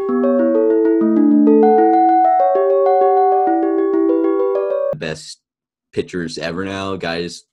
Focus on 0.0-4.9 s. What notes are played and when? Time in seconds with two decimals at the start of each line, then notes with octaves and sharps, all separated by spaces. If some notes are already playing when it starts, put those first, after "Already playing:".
Already playing: G4
0.09 B3
0.24 C#5
0.39 E4
0.55 A4
0.70 E4
0.85 E4
1.01 A3
1.17 D4
1.31 A3
1.47 A4
1.63 F#5
1.78 E4
1.93 F#5
2.09 F#5
2.25 E5
2.40 C#5
2.55 G4
2.70 C#5
2.86 F#5
3.01 G4
3.17 F#5
3.32 D5
3.47 E4
3.63 G4
3.78 G4
3.94 E4
4.09 B4
4.24 G4
4.40 B4
4.55 D5
4.70 C#5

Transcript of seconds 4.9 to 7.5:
best pitchers ever now, guys